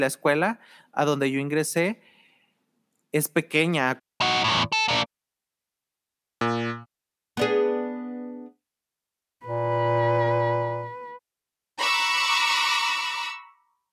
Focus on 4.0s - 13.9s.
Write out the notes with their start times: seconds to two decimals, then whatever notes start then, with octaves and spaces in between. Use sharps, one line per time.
4.21 D#4 F#4
4.44 E2 A2
4.72 A4
4.88 A#3 D4
6.41 A#2
7.37 B3 D4 G#4
9.46 A#2 B4
11.81 A#5 B5 C#6 D6 E6 F#6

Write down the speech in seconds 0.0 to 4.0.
la escuela a donde yo ingresé es pequeña a